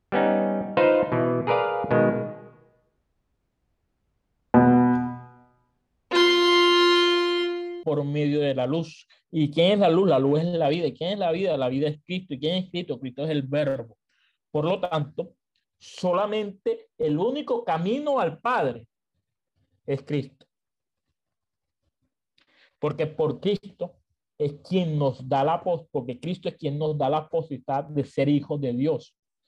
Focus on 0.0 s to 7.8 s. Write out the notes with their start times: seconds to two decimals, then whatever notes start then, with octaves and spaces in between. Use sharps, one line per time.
0.12 G3 B3 C#4 D#4
0.77 D#4 F4 B4 C5 F5
1.12 B2 E3
1.47 G#4 A#4 B4 D5 F5
1.91 B2 D#3 G#3
4.54 B2
6.11 F4 C6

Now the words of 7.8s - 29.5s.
Por medio de la luz. ¿Y quién es la luz? La luz es la vida. ¿Y quién es la vida? La vida es Cristo. ¿Y quién es Cristo? Cristo es el verbo. Por lo tanto, solamente el único camino al Padre es Cristo. Porque por Cristo es quien nos da la porque Cristo es quien nos da la posibilidad de ser hijos de Dios.